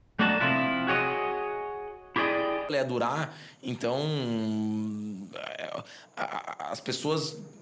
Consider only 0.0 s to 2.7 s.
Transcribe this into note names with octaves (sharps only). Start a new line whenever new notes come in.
A3 A#3 D4 F#4 D#5 A5
C3 F3 E4 F4
F#4 G#4 C#5 D#5
E4 G4 G#4 C5 D5 D#5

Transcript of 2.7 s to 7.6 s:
ela ia durar. Então, é, as pessoas